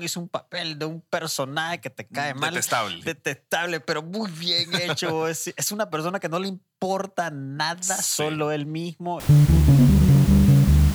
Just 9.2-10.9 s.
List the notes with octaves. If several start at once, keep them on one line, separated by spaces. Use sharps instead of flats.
D3
D2 E3
C#3 C#4
B3
D2 G3
F#3
C#3
F#3
D2 G3
C#3
D2